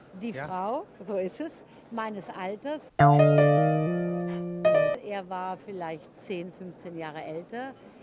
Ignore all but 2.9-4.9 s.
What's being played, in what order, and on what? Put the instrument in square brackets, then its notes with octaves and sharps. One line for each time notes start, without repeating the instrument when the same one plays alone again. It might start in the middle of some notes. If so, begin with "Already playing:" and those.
[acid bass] D3 [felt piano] F5
[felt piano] D#5
D5
[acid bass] D#3
F3
[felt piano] D#5
[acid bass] D#3 [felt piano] D5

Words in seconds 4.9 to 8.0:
Er war vielleicht 10, 15 Jahre älter.